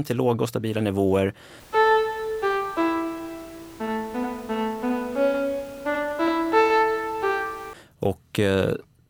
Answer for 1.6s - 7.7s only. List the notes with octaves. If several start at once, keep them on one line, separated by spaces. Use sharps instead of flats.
A4
G4
E4
A3
B3
A3
B3
C#4
D4
E4
A4
G4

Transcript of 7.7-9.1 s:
och eh,